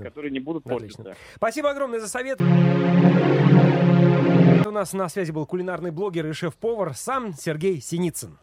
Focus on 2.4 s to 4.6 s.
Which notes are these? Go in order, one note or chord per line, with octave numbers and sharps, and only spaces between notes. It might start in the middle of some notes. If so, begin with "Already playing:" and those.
Already playing: C#3 F3
D#3 F#3
C#3 F3
C3 D#3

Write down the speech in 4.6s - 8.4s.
У нас на связи был кулинарный блогер и шеф-повар сам Сергей Синицын.